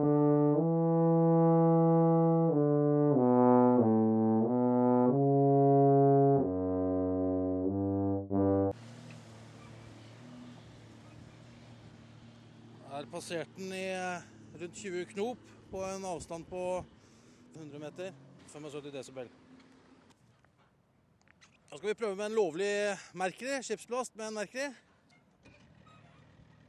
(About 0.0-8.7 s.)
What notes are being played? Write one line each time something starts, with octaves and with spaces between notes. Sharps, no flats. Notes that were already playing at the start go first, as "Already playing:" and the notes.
Already playing: D3
E3
D3
B2
A2
B2
C#3
F#2
G2
G2